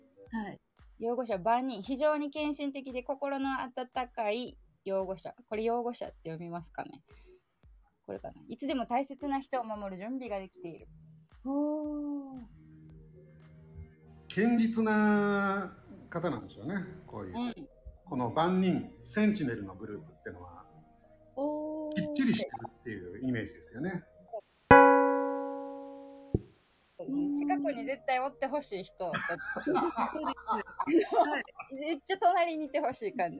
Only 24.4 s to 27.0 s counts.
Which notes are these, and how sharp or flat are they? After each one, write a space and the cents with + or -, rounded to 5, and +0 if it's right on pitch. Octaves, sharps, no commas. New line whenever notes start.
C#4 +0 B4 +0 G#5 +0